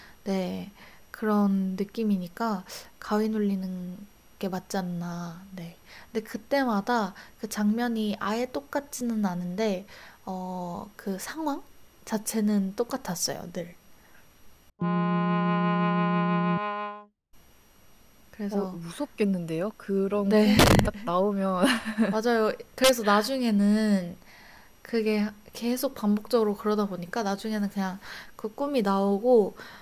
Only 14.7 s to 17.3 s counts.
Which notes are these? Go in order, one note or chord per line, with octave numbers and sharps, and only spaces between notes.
F3 G#3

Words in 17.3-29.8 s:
그래서, 무섭겠는데요? 그런 네, 딱 나오면. 맞아요. 그래서 나중에는 그게 계속 반복적으로 그러다 보니까 나중에는 그냥 그 꿈이 나오고